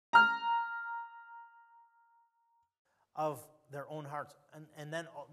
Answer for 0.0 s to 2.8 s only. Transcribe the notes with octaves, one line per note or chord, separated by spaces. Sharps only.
A#5 F6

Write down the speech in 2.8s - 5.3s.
of their own hearts. And, and then